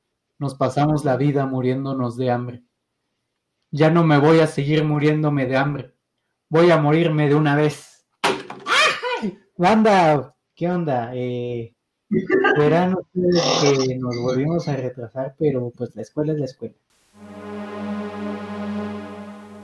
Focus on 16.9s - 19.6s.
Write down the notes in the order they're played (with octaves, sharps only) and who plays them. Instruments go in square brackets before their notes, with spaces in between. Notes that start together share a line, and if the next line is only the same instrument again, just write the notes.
[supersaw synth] G2 G#3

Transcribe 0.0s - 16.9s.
Nos pasamos la vida muriéndonos de hambre. Ya no me voy a seguir muriéndome de hambre. Voy a morirme de una vez. Banda, ¿qué onda? Eh, verán ustedes que nos volvimos a retrasar, pero pues la escuela es la escuela